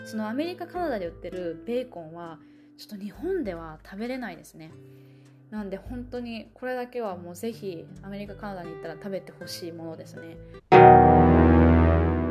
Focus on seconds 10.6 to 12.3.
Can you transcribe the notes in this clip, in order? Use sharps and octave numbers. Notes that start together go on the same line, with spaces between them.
E2 B2 D#3 F#3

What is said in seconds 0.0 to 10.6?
そのアメリカカナダで売ってるベーコンはちょっと日本では食べれないですね。なんで本当にこれだけはもうぜひアメリカカナダに行ったら食べてほしいものですね。